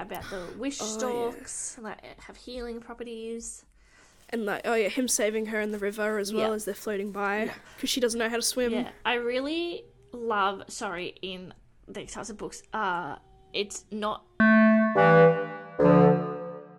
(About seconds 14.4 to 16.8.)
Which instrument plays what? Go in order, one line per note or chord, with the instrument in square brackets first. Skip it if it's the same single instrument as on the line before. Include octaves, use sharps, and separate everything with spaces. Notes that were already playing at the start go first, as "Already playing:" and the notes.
Already playing: [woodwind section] A3
G2 E3
D2 D3 F3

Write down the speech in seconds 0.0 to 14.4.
out about the wish Oh, yeah. stalks that have healing properties. And like, oh yeah, him saving her in the river as well Yeah. as they're floating by Yeah. because she doesn't know how to swim. Yeah, I really love. Sorry, in these types of books, uh, it's not